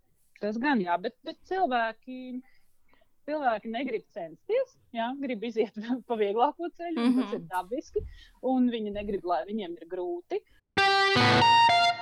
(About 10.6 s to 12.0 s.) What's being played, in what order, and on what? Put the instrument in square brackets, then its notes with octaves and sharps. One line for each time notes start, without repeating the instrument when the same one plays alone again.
[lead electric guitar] G4
A2 B3
A#5
F5